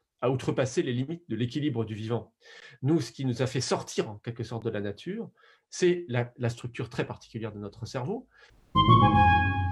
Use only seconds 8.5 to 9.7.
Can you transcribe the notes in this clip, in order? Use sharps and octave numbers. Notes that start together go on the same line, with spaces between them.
G#1 G#2 C6
A#1 A#2 C#6
G#1 G#2 G#5
F2 G#5
F2
F#2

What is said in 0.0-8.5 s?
à outrepasser les limites de l'équilibre du vivant. Nous, ce qui nous a fait sortir en quelque sorte de la nature, c'est la, structure très particulière de notre cerveau,